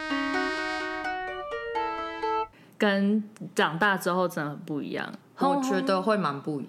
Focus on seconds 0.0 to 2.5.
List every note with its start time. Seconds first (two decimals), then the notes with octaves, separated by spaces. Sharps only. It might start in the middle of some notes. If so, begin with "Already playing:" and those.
Already playing: D#4
0.10 C#4
0.34 F#4
0.57 F#4
0.80 F#4
1.04 F#4
1.27 D5
1.51 A#4
1.75 E4 A4
1.98 E5
2.22 A4